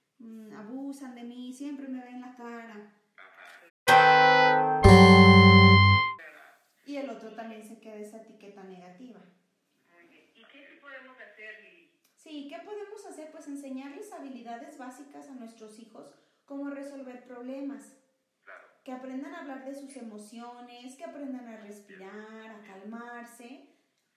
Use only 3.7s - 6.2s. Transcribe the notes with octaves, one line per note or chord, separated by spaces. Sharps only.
D#3 C4 A4 B4
G2 F#3 G3 C6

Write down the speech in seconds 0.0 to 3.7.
mm, abusan de mí, siempre me ven la cara.